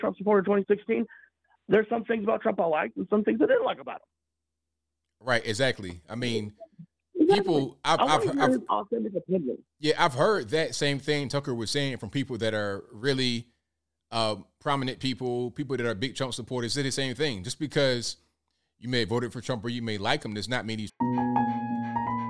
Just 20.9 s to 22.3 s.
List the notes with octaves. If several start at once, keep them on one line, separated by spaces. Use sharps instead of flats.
B2 A#5
G#5
A#2 G#5
A#2
A#5
A#2 B5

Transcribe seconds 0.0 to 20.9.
Trump supporter in 2016. There's some things about Trump I liked and some things I didn't like about him. Right. Exactly. I mean, people. I've, I I've, want to hear I've, authentic opinion. Yeah, I've heard that same thing Tucker was saying from people that are really uh, prominent people, people that are big Trump supporters. Say the same thing. Just because you may have voted for Trump or you may like him does not mean he's